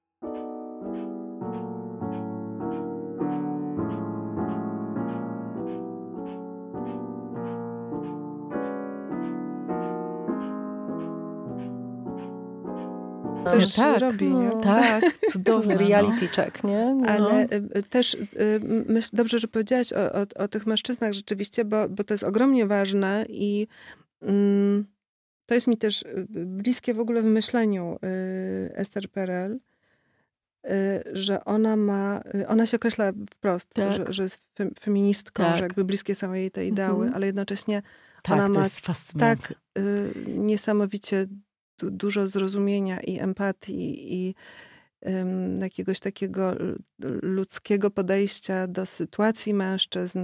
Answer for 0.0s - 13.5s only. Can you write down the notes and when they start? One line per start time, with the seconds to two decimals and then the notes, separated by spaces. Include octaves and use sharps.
0.22 B3 D#4 F#4 A4 D5
0.81 G3 B3 E4 G#4
1.41 A#2 F#3 A3
2.00 A2 F#3 A3 C#4
2.59 D3 F#3 A#3 C#4 E4
3.18 D3 F#3 B3
3.77 A2 F3 G#3 C#4 F4
4.36 A2 F3 G#3 C#4 F#4
4.96 A#2 F3 G#3 C#4
5.54 F#3 B3 E4 G4 B4
6.14 F#3 A3 C#4
6.73 A#2 F#3 B3 D4 G4
7.32 A#2 F3 A#3
7.91 D3 F3 A3
8.50 G#3 C#4 F#4 B4 D5
9.09 D3 F#3 B3 E4
9.68 F3 A#3 D#4 F#4
10.28 G#3 C4 D#4
10.88 E3 G#3 C4
11.46 B2 G3 B3
12.05 F#3 A3 C#4
12.64 F#3 B3 D#4 G#4 C5
13.24 A#2 F#3 A3 D4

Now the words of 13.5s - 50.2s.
też tak. robi, nie? No. Tak, cudowne. no. Reality check, nie? No. Ale y, y, też y, myśl, dobrze, że powiedziałaś o, o, o tych mężczyznach rzeczywiście, bo, bo to jest ogromnie ważne i mm, to jest mi też bliskie w ogóle w myśleniu y, Esther Perel, y, że ona ma, y, ona się określa wprost, Tak. że, że jest fem, feministką, Tak. że jakby bliskie są jej te ideały, Mhm. ale jednocześnie Tak, ona ma tak y, niesamowicie dużo zrozumienia i empatii i jakiegoś takiego ludzkiego podejścia do sytuacji mężczyzn,